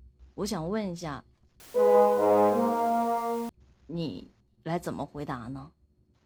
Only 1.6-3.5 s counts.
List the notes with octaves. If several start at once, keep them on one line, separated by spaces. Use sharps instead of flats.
G#3 B4
G#2
A#3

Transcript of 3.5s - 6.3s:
你来怎么回答呢？